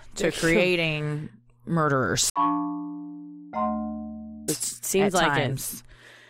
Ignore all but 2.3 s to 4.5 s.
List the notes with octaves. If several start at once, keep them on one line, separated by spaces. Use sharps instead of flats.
F3 D4 F5 A5 B5 C#6
D2 A3 D#5 F#5 A#5 C6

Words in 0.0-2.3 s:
to creating murderers.